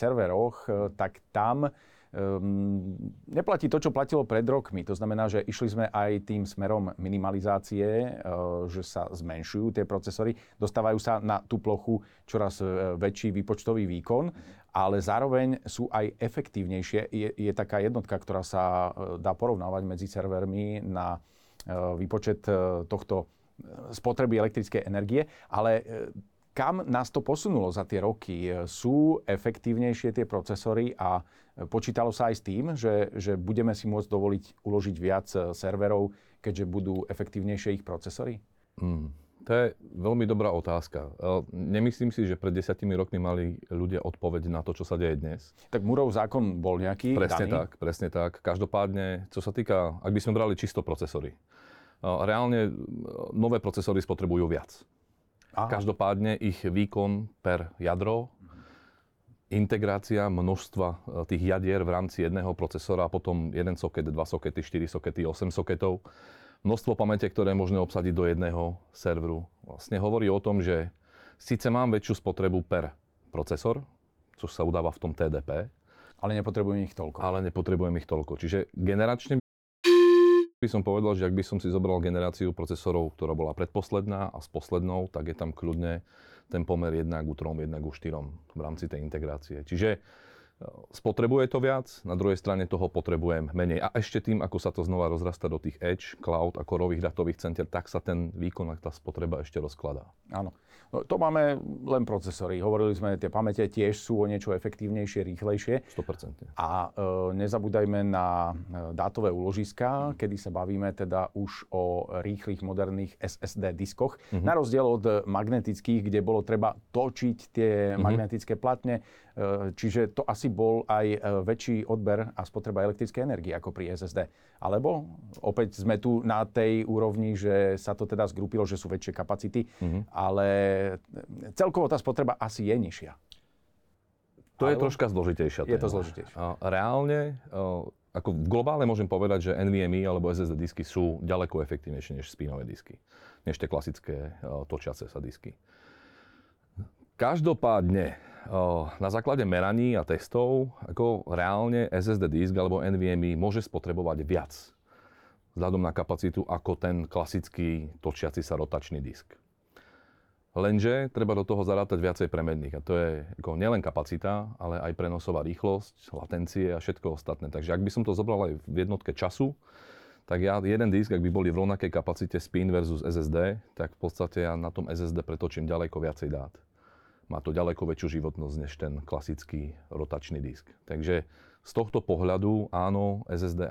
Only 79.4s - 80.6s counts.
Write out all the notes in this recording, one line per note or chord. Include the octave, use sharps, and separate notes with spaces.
F4